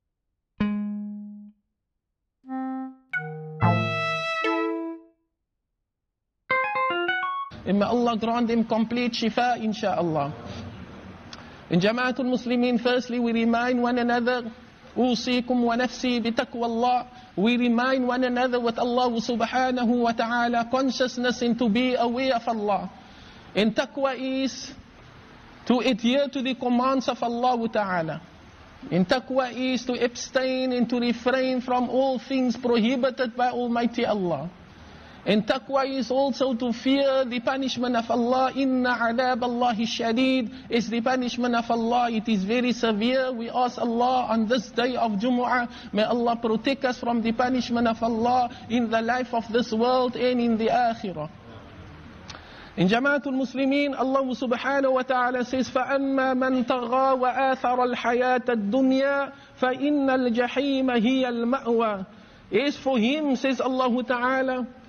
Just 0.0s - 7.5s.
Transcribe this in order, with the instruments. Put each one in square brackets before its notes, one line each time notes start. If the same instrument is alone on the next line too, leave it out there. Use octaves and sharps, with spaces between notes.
[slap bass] G#3
[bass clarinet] C4
[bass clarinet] D#3 [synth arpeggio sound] F#5
[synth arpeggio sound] A2 F3 [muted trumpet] E5
[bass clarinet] E4 [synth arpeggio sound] A4
[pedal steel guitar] C5
G#5
C5
F4
F#5
C#6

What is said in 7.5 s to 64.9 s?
And may Allah grant them complete shifa, insha'Allah. In Jamaatul Muslimin, firstly we remind one another أوصيكم ونفسي بتقوى الله We remind one another with Allah subhanahu wa ta'ala consciousness and to be aware of Allah. And taqwa is to adhere to the commands of Allah ta'ala. And taqwa is to abstain and to refrain from all things prohibited by Almighty Allah. And taqwa is also to fear the punishment of Allah. Inna adab Allahi shadid is the punishment of Allah. It is very severe. We ask Allah on this day of Jumu'ah, may Allah protect us from the punishment of Allah in the life of this world and in the akhirah. In Jamaatul Muslimin, Allah subhanahu wa ta'ala says, فَأَمَّا مَنْ طَغَى وَآثَرَ الْحَيَاةَ الدُّنْيَا فَإِنَّ الْجَحِيمَ هِيَ الْمَأْوَى Is for him, says Allah ta'ala,